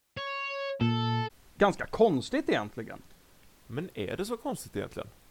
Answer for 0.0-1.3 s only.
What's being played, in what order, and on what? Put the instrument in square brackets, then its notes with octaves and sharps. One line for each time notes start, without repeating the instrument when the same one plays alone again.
[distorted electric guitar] C#5
[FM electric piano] A#2 [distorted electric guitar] A4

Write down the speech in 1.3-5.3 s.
ganska konstigt egentligen. Men är det så konstigt egentligen?